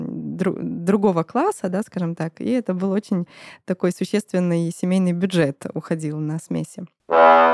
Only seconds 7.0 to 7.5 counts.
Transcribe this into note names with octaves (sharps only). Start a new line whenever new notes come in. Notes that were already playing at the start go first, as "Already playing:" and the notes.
E2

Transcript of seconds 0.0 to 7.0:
дру- другого класса, да, скажем так. И это был очень такой существенный семейный бюджет уходил на смеси.